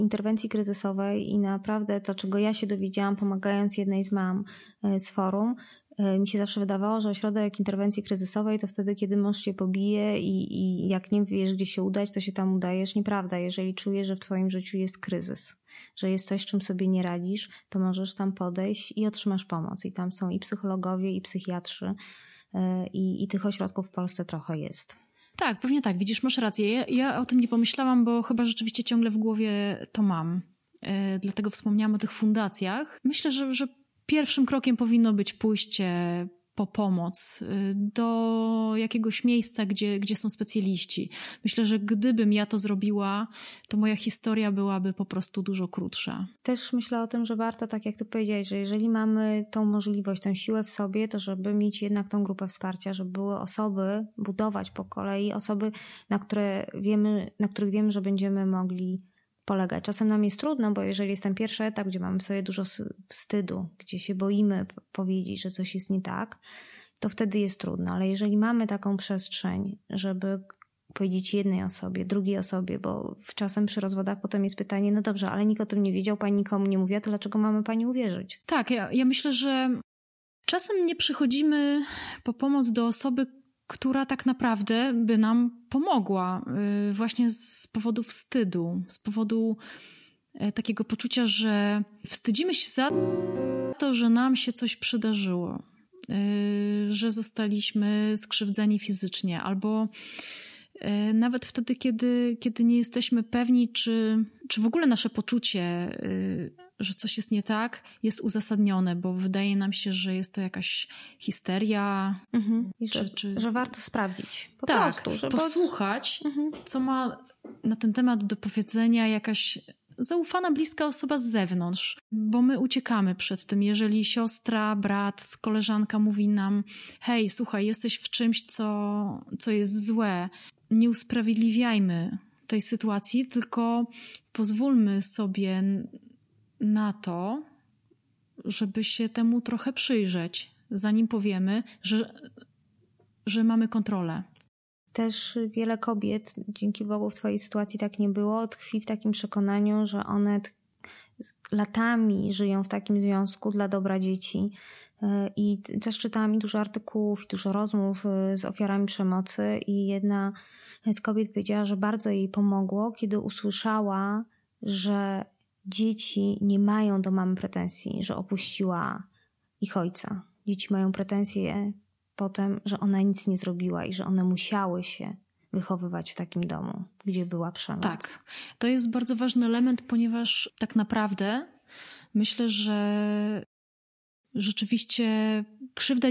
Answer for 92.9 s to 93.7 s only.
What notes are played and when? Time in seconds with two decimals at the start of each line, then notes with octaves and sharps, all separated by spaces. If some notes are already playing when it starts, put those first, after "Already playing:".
Already playing: A#2 F#3 D#4 G4
93.09 A#2
93.35 C4